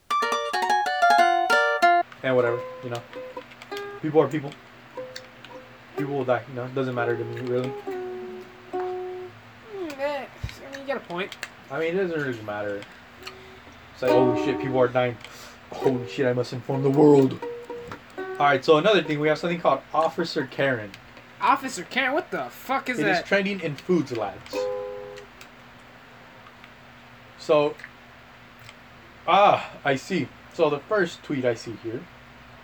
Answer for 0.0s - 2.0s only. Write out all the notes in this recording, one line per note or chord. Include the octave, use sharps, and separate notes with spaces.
D6
A#4 D5
D6
F#4 G#5
A#5
G#5
D5 F#5
F5
G#5
F4 F#5
A#4 D5
F4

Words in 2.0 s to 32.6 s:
and whatever, you know. People are people. People will die, you know. It doesn't matter to me, really. Got a point. I mean, it doesn't really matter. It's like, oh shit, people are dying. Holy shit, I must inform the world. Alright, so another thing, we have something called Officer Karen. Officer Karen, what the fuck is It is that? trending in foods, lads. So, ah, I see. So the first tweet I see here,